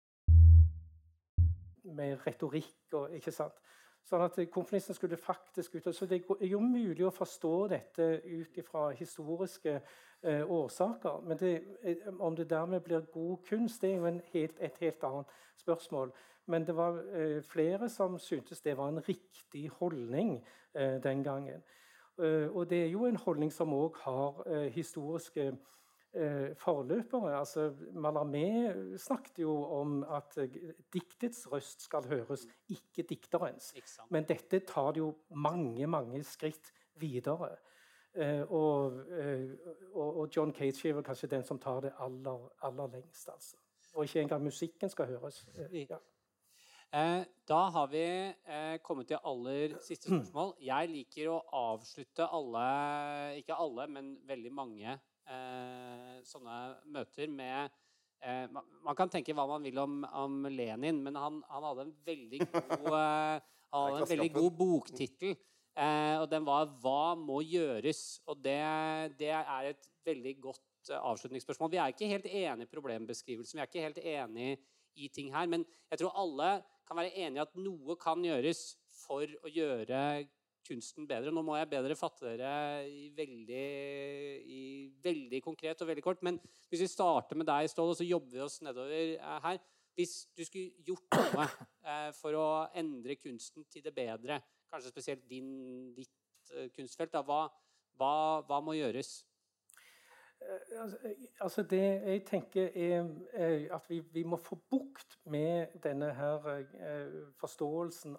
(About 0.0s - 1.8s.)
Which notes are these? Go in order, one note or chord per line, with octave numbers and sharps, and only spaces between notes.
E2
F2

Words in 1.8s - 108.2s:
med retorikk og ikke sant? Sånn at komponisten skulle faktisk ut Så det er jo mulig å forstå dette ut fra historiske eh, årsaker. Men det, eh, om det dermed blir god kunst, det er jo helt, et helt annet spørsmål. Men det var eh, flere som syntes det var en riktig holdning eh, den gangen. Eh, og det er jo en holdning som òg har historiske eh, forløpere. Altså, Mallarmé snakket jo om at eh, diktets røst skal høres, ikke dikterens. Men dette tar det jo mange, mange skritt videre. Eh, og, eh, og, John Cage er kanskje den som tar det aller, aller lengst. altså. Og ikke engang musikken skal høres. Eh, ja. Eh, da har vi eh, kommet til aller siste spørsmål. Jeg liker å avslutte alle, ikke alle, men veldig mange eh, sånne møter med eh, Man kan tenke hva man vil om, om Lenin, men han, han, hadde en veldig god, eh, en veldig god boktittel. Eh, og den var 'Hva må gjøres?' Og det, det er et veldig godt eh, avslutningsspørsmål. Vi er ikke helt enige i problembeskrivelsen. Vi er ikke helt enige i ting her. Men jeg tror alle kan være enige i at noe kan gjøres for å gjøre kunsten bedre. Nå må jeg bedre fatte dere i veldig, i veldig, konkret og veldig kort. Men hvis vi starter med deg, Ståle, så jobber vi oss nedover eh, her. Hvis du skulle gjort noe eh, for å endre kunsten til det bedre, kanskje spesielt din, ditt eh, kunstfelt, da, hva, hva, hva, må gjøres? Altså, altså det jeg tenker er at vi, vi må få bukt med denne her forståelsen